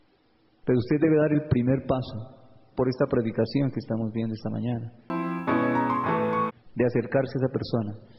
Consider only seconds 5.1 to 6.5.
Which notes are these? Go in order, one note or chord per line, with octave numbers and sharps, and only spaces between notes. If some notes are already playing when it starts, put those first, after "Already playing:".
Already playing: F3 C4 E4
B2 G#3 C#4 E4
A#5
C6
A2 E3 A3
C#6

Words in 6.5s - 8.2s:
de acercarse a esa persona,